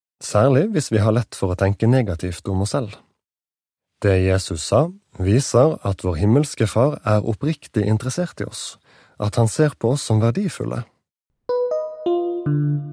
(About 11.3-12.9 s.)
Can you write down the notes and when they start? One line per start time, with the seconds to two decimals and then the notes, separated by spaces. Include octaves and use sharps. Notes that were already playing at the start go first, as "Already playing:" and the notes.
11.49 B4
11.71 D#5
12.06 F4
12.46 D3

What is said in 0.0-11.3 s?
særlig hvis vi har lett for å tenke negativt om oss selv. Det Jesus sa, viser at vår himmelske Far er oppriktig interessert i oss, at han ser på oss som verdifulle.